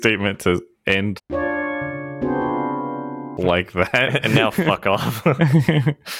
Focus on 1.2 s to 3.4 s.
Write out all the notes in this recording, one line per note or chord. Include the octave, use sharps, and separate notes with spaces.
D4 F4 C#5 D5
C#3
B3 C4 D4 F#4 G#4 C5
F4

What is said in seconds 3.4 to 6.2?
like that. And now, fuck off.